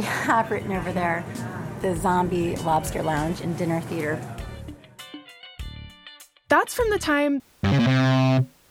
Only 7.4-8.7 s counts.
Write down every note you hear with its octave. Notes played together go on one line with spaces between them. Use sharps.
G2
C#3
A#2
C3